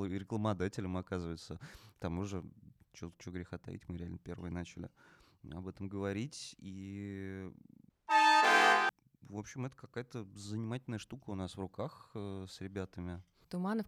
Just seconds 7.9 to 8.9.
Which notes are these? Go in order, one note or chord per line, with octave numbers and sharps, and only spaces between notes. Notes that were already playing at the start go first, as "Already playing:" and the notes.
D#4 A5
G#3 B3 F4 G4 A4 G5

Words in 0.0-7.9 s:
рекламодателям, оказывается. Там уже, что греха таить, мы реально первые начали об этом говорить, и